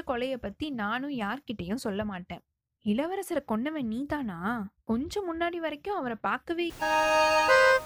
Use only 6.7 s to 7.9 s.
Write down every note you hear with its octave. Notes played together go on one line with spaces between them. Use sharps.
D#4 D#5 G#5 A#5
B4 C5 B5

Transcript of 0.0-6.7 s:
கொலைய பத்தி நானும் யார்கிட்டயும் சொல்ல மாட்டேன். இளவரசரை கொன்னவன் நீதானா? கொஞ்சம் முன்னாடி வரைக்கும் அவரை பார்க்கவே